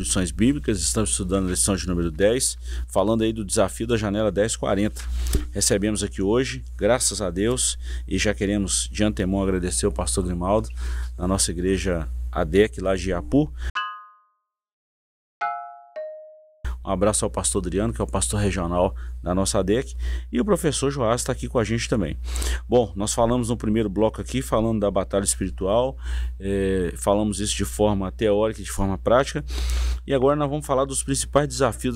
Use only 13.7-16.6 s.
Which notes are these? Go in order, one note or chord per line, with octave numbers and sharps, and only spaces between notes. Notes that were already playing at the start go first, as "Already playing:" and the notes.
C6 D#6 F#6 G#6 E7 F#7
F5 G#5 E6 F#6
D#5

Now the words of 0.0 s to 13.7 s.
lições bíblicas, estamos estudando a lição de número 10, falando aí do desafio da janela 1040. Recebemos aqui hoje, graças a Deus, e já queremos de antemão agradecer o pastor Grimaldo, na nossa igreja ADEC lá de Iapu.